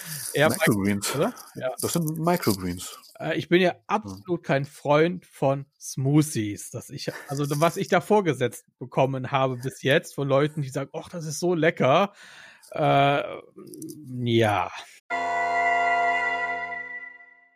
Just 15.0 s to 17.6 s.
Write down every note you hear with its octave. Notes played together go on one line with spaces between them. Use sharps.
F2 B4 F5 B6